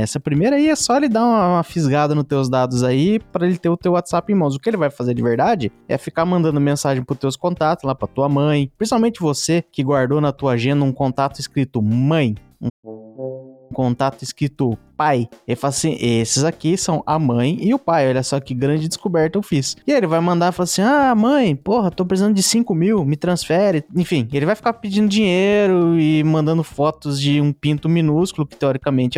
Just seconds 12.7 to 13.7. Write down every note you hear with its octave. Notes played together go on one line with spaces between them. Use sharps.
A2
C3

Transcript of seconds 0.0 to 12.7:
Essa primeira aí é só ele dar uma, uma fisgada nos teus dados aí para ele ter o teu WhatsApp em mãos. O que ele vai fazer de verdade é ficar mandando mensagem pros teus contatos lá pra tua mãe, principalmente você que guardou na tua agenda um contato escrito mãe um